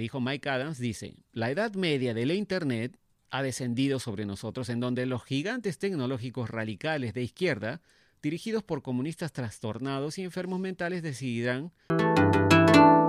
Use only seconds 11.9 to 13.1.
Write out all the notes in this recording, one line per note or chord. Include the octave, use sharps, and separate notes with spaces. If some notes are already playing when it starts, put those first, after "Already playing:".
Already playing: E3 G4
A3
G2
G2
E3 E4
A3
D4